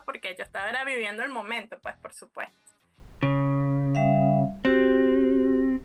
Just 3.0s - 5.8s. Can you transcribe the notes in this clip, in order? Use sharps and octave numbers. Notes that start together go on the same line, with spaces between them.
C#3
G3 E5 F5
C4 F#4 G4